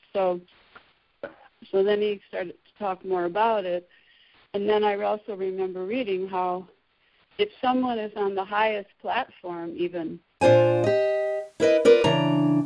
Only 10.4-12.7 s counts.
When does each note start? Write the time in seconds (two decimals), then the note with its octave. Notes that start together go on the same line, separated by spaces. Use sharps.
10.41 A#2 D4 F4 C5 G#5
10.84 G4 D#5
11.60 E4 A#4 B4 D#5
11.85 F4 A#4 B4 D5
12.04 C#3 E3 D4 A#5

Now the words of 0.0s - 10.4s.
So, so then he started to talk more about it, and then I also remember reading how if someone is on the highest platform, even